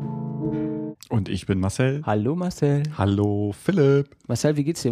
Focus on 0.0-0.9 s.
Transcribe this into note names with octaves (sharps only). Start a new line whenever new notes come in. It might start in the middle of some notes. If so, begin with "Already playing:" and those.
Already playing: C#3 E3 A3 E4
D#3 A3 D#4 A4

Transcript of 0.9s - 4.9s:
Und ich bin Marcel. Hallo Marcel. Hallo Philipp. Marcel, wie geht's dir?